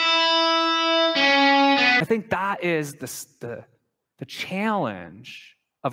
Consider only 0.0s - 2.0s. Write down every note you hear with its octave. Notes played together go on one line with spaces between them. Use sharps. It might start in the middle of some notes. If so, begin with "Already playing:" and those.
Already playing: E4
C#4
B3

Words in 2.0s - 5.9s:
I think that is the, the, the challenge of